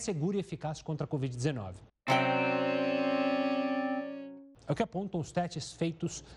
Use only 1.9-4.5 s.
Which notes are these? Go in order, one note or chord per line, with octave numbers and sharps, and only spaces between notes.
C3 F#3 C4 C#4 D5 G5